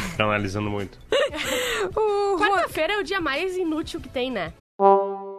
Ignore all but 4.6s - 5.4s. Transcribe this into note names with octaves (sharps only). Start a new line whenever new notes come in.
G3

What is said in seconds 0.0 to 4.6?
tô analisando muito. O Quarta-feira é o dia mais inútil que tem, né?